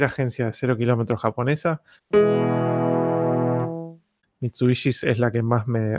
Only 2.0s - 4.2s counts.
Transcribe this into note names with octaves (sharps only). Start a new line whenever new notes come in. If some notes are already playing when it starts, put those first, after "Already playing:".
B2 E3 G#3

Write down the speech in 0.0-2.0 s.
agencia de cero kilómetros japonesa,